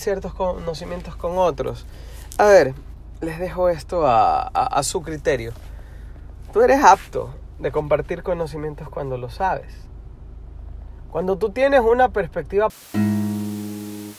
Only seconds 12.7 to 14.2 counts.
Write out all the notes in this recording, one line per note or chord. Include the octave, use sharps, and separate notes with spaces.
G#2 E4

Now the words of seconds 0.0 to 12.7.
ciertos conocimientos con otros. A ver, les dejo esto a, su criterio. Tú eres apto de compartir conocimientos cuando lo sabes. Cuando tú tienes una perspectiva